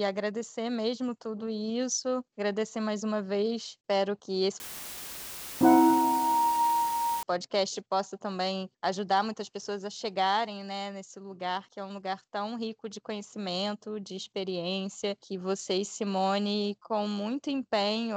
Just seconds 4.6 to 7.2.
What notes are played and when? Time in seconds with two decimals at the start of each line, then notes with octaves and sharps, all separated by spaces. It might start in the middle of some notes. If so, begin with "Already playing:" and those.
5.61 C4 E4 F#5 A#5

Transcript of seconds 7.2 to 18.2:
podcast possa também ajudar muitas pessoas a chegarem né, nesse lugar que é um lugar tão rico de conhecimento, de experiência, que você e Simone, com muito empenho,